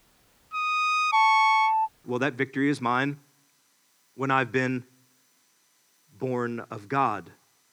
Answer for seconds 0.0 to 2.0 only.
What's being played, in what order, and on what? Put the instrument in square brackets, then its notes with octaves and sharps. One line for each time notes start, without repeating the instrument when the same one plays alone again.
[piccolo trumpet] D#6
[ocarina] A5 [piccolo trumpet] C#6